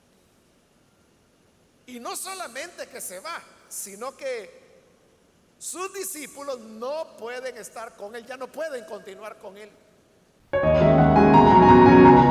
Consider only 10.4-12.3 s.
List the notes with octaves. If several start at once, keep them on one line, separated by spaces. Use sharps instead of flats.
C#5
D#2 D#5
D#3 G#3 C#4 E5
D#2 F#5
D#3 G#3 C#4 G#5
B2 A#5
F#3 C#4 A#5
G#5
B2 A#5
F#3 C#4 G#5
C#2 A#5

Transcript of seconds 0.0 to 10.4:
Y no solamente que se va, sino que sus discípulos no pueden estar con Él, ya no pueden continuar con Él.